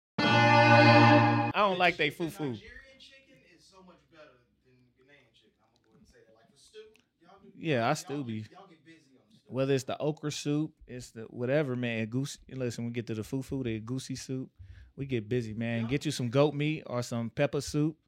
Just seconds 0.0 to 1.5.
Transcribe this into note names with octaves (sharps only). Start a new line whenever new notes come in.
A#2 D4 G#5